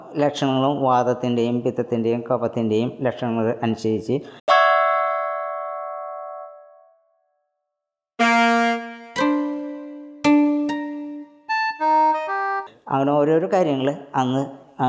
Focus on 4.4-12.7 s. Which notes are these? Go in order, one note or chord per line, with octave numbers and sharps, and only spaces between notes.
D5 E5 F#5 C#6 E6 G#6
A#3
D4 C5 B5
D4
A#5
A5
D#4
D#5
G4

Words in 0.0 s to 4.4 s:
ലക്ഷണങ്ങളും വാദത്തിന്റെയും പിത്തത്തിന്റെയും കഫത്തിന്റെയും ലക്ഷണങ്ങൾ അനുസരിച്ച്